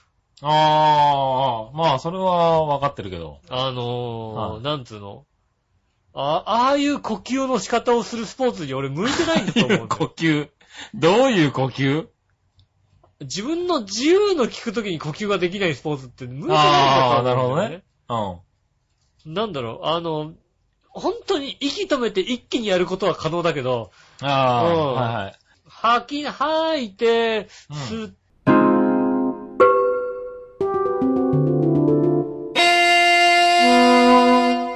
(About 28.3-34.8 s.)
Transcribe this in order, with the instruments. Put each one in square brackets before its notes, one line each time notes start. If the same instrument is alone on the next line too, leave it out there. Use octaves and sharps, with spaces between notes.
[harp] G#3 C4 D#4 F4
[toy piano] G4 B4
[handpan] G4
F#4
B4
C4
F#4
D3
F4
E4
D4
A4
F4
[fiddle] F4
[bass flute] B3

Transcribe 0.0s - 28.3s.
ああ、まあ、それは分かってるけど。あのー、はいなんつうの？あ、ああいう呼吸の仕方をするスポーツに俺向いてないんだと思うんだ 呼よ。吸。どういう呼吸？自分の自由の聞くときに呼吸ができないスポーツって向いてないんだああ、と思うんだよ、なるほどね。うん。なんだろう、あの、本当に息止めて一気にやることは可能だけど、ああ、うんはいはい。吐き、吐いて、うん吸っ